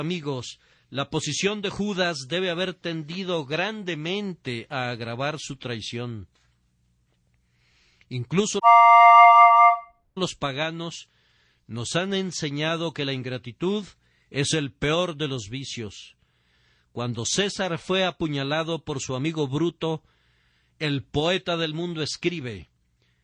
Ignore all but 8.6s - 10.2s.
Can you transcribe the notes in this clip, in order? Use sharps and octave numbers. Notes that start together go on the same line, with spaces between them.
F5 A#5 D6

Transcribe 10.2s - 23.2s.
los paganos nos han enseñado que la ingratitud es el peor de los vicios. Cuando César fue apuñalado por su amigo Bruto, el poeta del mundo escribe